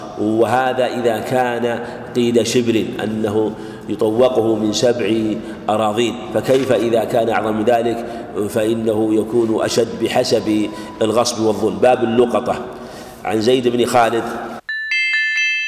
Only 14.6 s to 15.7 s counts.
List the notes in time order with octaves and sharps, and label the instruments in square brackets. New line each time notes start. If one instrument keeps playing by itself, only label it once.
[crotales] A6
C7 E7 G7
A6
C7 E7 G7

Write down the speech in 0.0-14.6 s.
وهذا إذا كان قيد شبر أنه يطوقه من سبع أراضين. فكيف إذا كان أعظم من ذلك؟ فإنه يكون أشد بحسب الغصب والظلم. باب اللقطة. عن زيد بن خالد